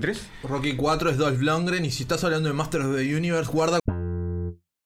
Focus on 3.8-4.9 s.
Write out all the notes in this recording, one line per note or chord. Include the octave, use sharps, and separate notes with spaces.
F2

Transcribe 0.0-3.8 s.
3. Rocky 4 es Dolph Lundgren y si estás hablando de Master of the Universe, guarda